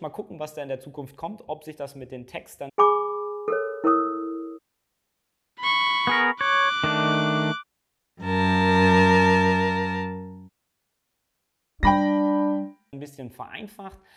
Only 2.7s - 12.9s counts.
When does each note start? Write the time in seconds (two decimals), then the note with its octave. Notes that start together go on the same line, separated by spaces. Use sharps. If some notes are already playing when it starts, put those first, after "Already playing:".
2.78 G#4 G#5 B5 D6
3.48 A4 A#4 C#5
3.84 E4 A#4 C#5 D#6 E6
5.60 B5 C#6
6.07 B3 G#4 A#4
6.41 C#5 D6 F#6
6.84 D#3 A3 D4
8.22 F#2 A#4 A5
11.83 G3 D4 G5 B5 A#6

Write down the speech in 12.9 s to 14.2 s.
ein bisschen vereinfacht.